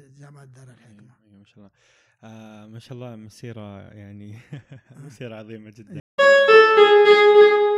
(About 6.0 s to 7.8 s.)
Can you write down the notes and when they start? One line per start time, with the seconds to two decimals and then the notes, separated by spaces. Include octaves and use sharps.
6.19 C#5
6.48 A4
6.77 G#4
7.05 G#4
7.35 G#4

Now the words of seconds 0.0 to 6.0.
جامعة دار الحكمة. أيوه ما شاء الله. آه ما شاء الله مسيرة يعني مسيرة عظيمة جدا.